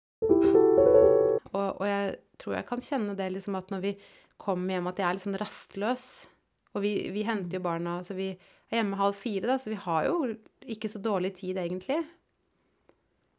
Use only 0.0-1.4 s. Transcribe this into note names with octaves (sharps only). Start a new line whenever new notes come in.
A4
E4 G4
G4
F#4 A4
C#5
B4
A4 C#5
G4 B4